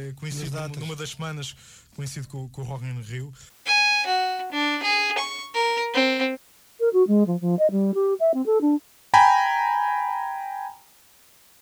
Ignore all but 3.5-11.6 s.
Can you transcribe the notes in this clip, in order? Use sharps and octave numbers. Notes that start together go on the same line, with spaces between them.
G#5
F#4
D4
G#4
C#6
A#4
C4
A#4
F#4
G#3
F3
F3
D#5
G3
G4
E5
C4
A4
D4
G5 G#5 A#5 B5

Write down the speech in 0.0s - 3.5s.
coincide numa das semanas coincide com, com o Rock in Rio